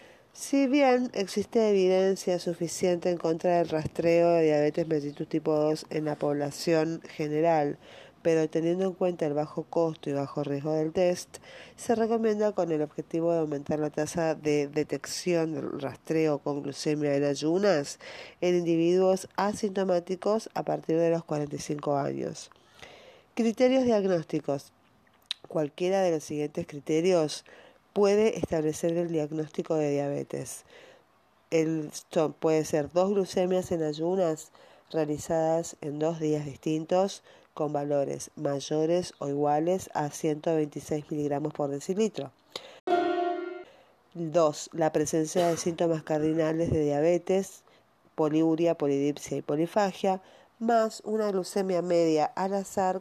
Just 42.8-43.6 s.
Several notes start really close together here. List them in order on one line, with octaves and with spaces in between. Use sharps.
F#4 F4 D#4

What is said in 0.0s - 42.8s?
Si bien existe evidencia suficiente en contra del rastreo de diabetes mellitus tipo 2 en la población general, pero teniendo en cuenta el bajo costo y bajo riesgo del test, se recomienda con el objetivo de aumentar la tasa de detección del rastreo con glucemia en ayunas en individuos asintomáticos a partir de los 45 años. Criterios diagnósticos. Cualquiera de los siguientes criterios puede establecer el diagnóstico de diabetes. El, puede ser dos glucemias en ayunas realizadas en dos días distintos con valores mayores o iguales a 126 miligramos por decilitro.